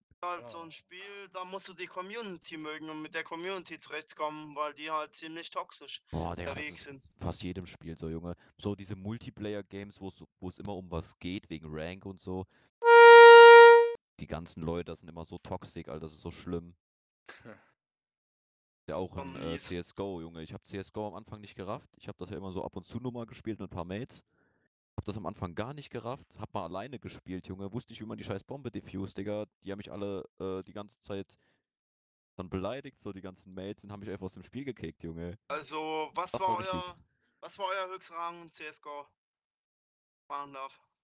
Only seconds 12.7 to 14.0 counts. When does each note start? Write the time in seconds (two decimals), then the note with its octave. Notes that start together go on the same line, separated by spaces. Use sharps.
12.85 A#4